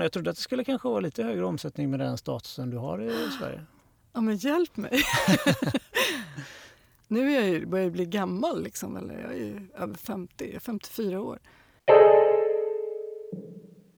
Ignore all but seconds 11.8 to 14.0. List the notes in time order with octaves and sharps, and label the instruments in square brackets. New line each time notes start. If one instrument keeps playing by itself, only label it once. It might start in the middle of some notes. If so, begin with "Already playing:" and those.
[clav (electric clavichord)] G#4 A4 C5 D5 D#5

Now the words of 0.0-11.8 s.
Jag trodde att det skulle kanske vara lite högre omsättning med den statusen du har i Sverige. Ja, men hjälp mig. nu är jag ju, börjar jag bli gammal, liksom, eller jag är ju över 50, jag är 54 år.